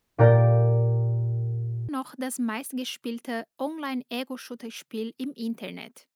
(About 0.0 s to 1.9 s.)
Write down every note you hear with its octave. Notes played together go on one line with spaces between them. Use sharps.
A#2 G4 A#4 D5 A#5 G6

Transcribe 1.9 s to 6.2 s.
noch das meistgespielte Online-Ego-Shooter-Spiel im Internet.